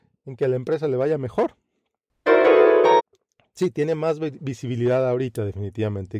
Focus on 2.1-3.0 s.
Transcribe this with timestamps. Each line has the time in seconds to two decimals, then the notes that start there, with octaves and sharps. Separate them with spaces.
2.26 E4 F#4 A#4 C5 D5 E5
2.44 F#4 G#4 A4 B4 C#5
2.84 C#5 G5 A#5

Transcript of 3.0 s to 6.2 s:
Sí, tiene más visibilidad ahorita, definitivamente.